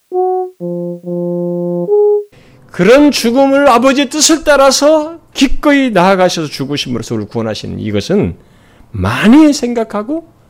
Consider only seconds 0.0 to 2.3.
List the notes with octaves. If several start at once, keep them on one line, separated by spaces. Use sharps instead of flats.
F#4
F3
F3
G#4